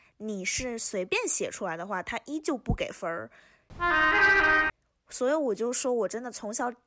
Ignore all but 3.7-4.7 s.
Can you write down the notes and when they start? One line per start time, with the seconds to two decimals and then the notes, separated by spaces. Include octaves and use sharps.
3.81 F4
3.91 D#4
4.13 G#4
4.18 G4
4.40 D#4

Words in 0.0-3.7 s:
你是随便写出来的话，它依旧不给分儿。